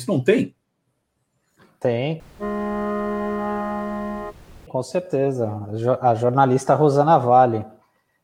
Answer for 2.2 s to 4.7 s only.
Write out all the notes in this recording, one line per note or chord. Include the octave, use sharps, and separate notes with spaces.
G#3 F4 G#4 D#5